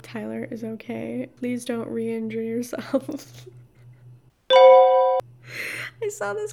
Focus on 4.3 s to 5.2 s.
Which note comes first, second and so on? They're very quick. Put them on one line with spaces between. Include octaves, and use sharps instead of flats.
C5 B5 F#5